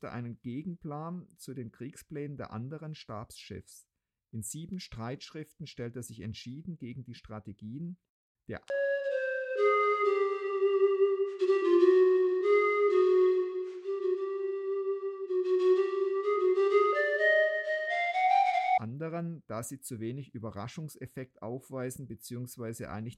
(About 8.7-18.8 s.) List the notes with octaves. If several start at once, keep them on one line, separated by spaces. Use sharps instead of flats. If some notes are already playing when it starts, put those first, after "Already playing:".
Already playing: C#5
C#5
C5
G#4
G4
F#4
G4
F4
F#4
G#4
F#4
G4
F#4
G4
F#4
F#4
F#4
G4
G#4
F#4
G4
G#4
D5
D#5
D#5
F5
F#5
G5
F#5
F5
F#5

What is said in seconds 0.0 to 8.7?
er einen Gegenplan zu den Kriegsplänen der anderen Stabschefs. In sieben Streitschriften stellt er sich entschieden gegen die Strategien der